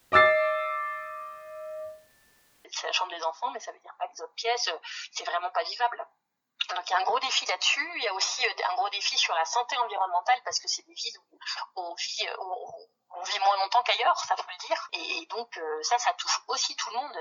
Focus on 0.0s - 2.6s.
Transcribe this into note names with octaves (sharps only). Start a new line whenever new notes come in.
D#5 D6 E6 A6 C7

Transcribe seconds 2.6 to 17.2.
la chambre des enfants, mais ça veut dire pas les autres pièces, euh, c'est vraiment pas vivable. Donc il y a un gros défi là-dessus. Il y a aussi un gros défi sur la santé environnementale parce que c'est des villes où on vit, on vit moins longtemps qu'ailleurs, ça faut le dire. Et, donc euh, ça, ça touche aussi tout le monde.